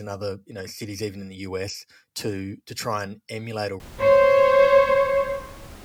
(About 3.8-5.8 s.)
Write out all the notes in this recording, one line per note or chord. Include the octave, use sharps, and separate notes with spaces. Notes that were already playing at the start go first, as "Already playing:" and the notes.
C5 C#5